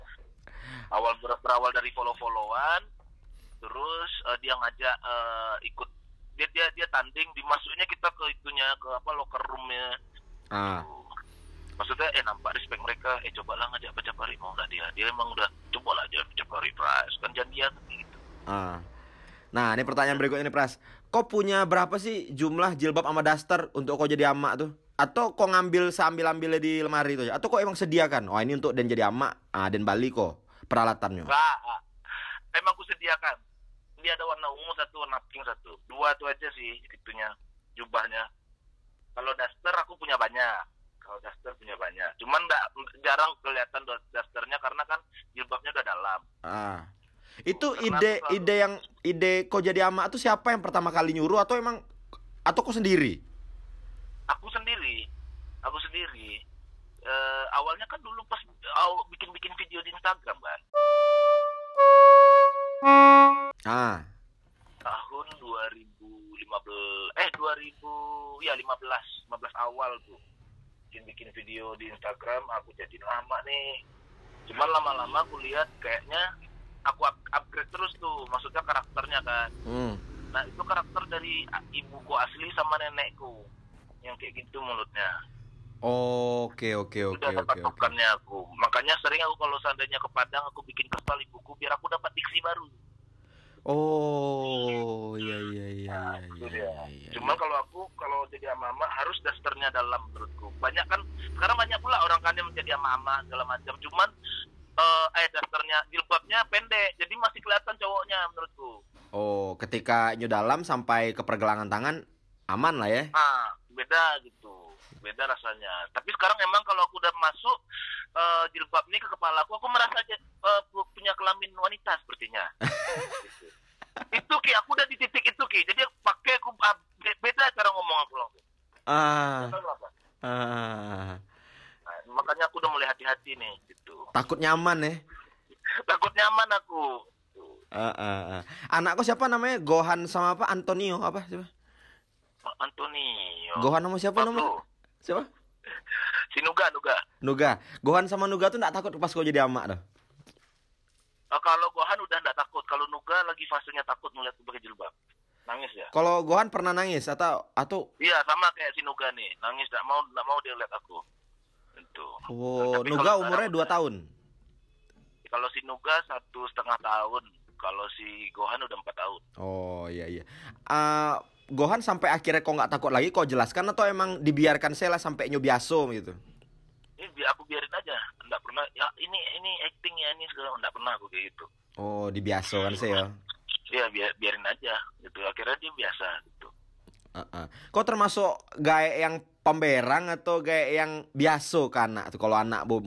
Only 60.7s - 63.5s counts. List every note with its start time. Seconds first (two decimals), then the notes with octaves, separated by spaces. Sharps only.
60.76 D5
61.78 C#5
62.85 C#4